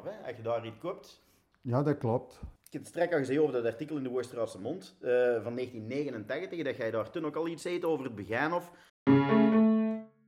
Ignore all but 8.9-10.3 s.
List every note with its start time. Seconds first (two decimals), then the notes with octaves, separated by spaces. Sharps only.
9.07 C#3
9.29 A3
9.52 A3